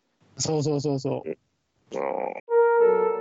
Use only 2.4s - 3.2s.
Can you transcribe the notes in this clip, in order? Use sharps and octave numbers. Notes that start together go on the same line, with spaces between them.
A#4
A#2 F#3 B3 A4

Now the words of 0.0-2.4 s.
そうそうそうそう。ああ、